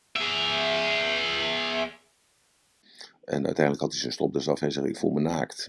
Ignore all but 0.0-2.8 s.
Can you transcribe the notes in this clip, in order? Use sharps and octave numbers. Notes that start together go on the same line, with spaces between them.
G#4 E5